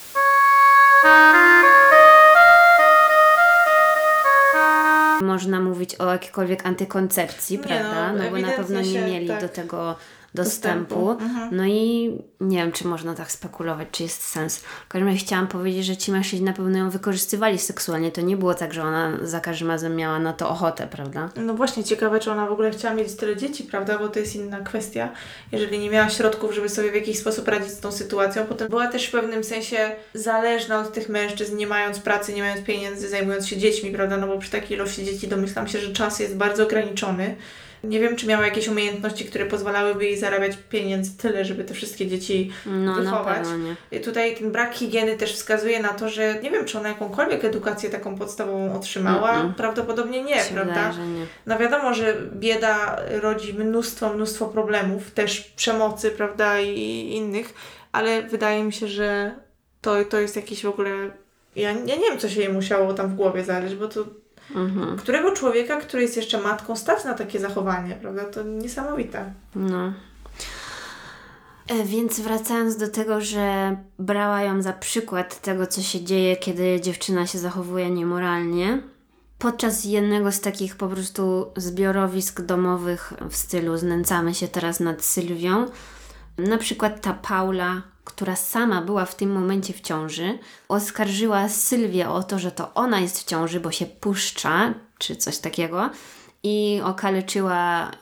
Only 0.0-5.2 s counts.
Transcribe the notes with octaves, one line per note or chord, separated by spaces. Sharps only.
C#5
D#4
F4
C#5
D#5
F5
D#5
D#5
F5
D#5
D#5
C#5
D#4
D#4